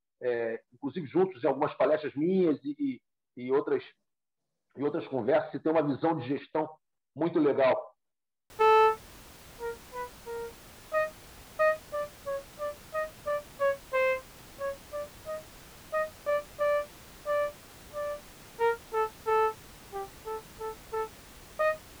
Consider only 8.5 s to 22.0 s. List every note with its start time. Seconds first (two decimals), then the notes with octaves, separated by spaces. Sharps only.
8.60 A4
9.60 A#4
9.93 B4
10.26 A#4
10.93 D#5
11.60 D#5
11.93 D5
12.26 C#5
12.59 D5
12.93 D#5
13.26 D5
13.60 C#5
13.93 C5
14.60 C#5
14.92 D5
15.26 D#5
15.93 D#5
16.27 D5
16.60 D5
17.26 D5
17.93 D5
18.60 A#4
18.93 A4
19.27 A4
19.93 G4
20.26 A4
20.60 A4
20.93 A4
21.59 D#5